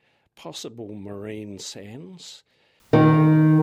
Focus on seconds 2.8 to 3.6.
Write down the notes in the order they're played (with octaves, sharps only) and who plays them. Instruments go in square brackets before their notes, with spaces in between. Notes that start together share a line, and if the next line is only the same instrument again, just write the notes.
[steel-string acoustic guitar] D#3